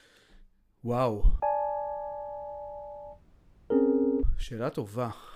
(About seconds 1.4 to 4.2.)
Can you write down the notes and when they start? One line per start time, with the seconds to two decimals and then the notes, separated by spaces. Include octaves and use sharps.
1.42 D5 G#5 A5
3.70 C4 C#4 G#4 A#4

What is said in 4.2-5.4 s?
שאלה טובה.